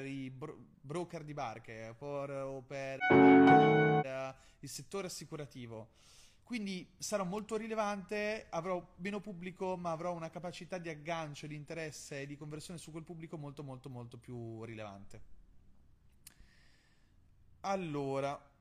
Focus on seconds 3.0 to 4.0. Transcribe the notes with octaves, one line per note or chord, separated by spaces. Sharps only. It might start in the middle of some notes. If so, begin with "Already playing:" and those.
Already playing: F#5
F#2 C#3 F#3 A3
D#3 A3 F#5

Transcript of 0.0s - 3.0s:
i bro- broker di barche, per, o per